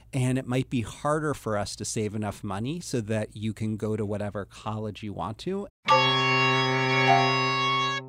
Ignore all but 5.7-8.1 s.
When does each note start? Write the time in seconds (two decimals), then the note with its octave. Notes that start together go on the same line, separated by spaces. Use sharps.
5.89 C3 C5 C#5 A5 D6
7.08 F5 G5